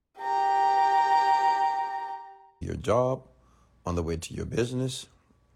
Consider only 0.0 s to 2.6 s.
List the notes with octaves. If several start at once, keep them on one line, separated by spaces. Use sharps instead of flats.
G4 A#5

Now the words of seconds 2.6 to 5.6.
your job, on the way to your business,